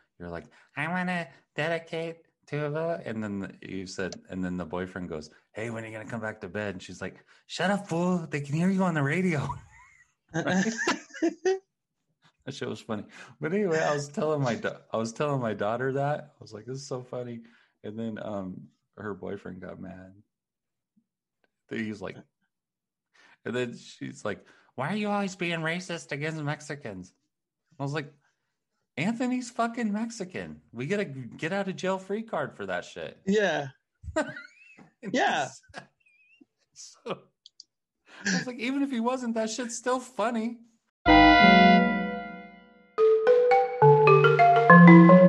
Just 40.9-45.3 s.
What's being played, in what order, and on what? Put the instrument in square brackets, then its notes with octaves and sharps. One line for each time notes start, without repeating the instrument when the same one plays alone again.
[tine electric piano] G#1 D#4 G5 [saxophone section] B4 F5
[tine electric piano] F#3 G#3 A#3
[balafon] A4
B4
G5
D3
G4
A#4
F5
A#4
F3
E4
F#3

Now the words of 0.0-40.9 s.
you're like, I want to dedicate to the, and then the- you said, and then the boyfriend goes, Hey, when are you gonna come back to bed? And she's like, Shut up, fool! They can hear you on the radio. That shit was funny. But anyway, I was telling my da- I was telling my daughter that I was like, "This is so funny," and then um, her boyfriend got mad. He's like, and then she's like, "Why are you always being racist against Mexicans?" I was like, "Anthony's fucking Mexican. We get a get out of jail free card for that shit." yeah. Yeah. so I was like, even if he wasn't, that shit's still funny.